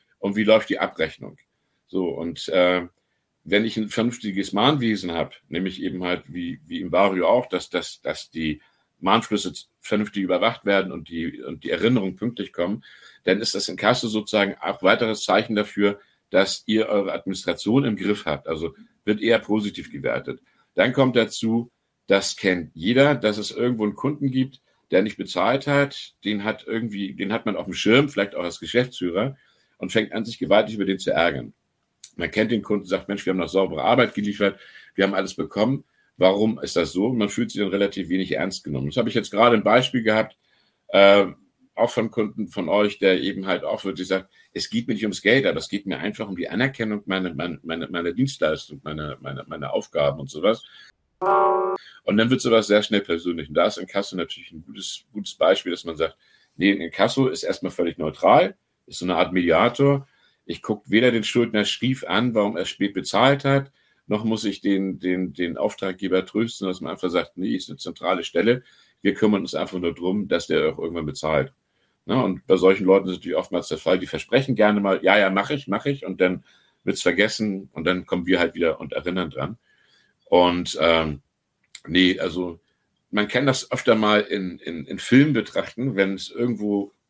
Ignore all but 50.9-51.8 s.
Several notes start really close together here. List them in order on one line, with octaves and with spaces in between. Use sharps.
F#3 G3 A3